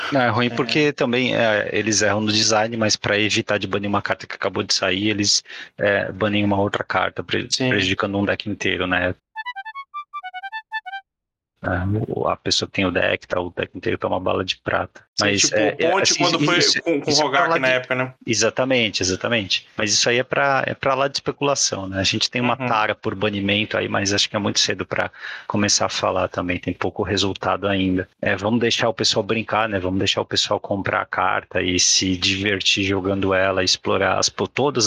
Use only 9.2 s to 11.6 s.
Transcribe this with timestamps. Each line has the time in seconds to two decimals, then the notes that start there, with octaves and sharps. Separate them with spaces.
9.36 A5
9.45 B5
9.55 G5
9.65 A5
9.74 C#6
9.94 D6
10.14 D6
10.23 F#5
10.33 F#5
10.42 G5
10.52 A5
10.72 A5
10.86 F#5
10.91 G5